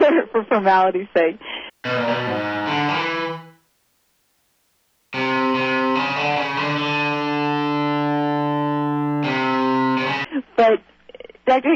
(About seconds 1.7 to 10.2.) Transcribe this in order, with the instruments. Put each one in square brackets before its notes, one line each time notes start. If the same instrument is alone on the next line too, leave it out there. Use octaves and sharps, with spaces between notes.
[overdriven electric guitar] B2
A#2
B2
G#2
D3
D#3
E3
C3
C3
C#3
D3
C#3
D3
D3
C3
C3
C#3